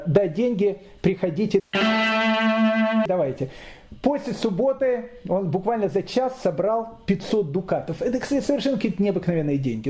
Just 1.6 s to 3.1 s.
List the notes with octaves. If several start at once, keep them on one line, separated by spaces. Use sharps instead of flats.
G3
A3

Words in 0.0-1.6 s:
дать деньги, приходите,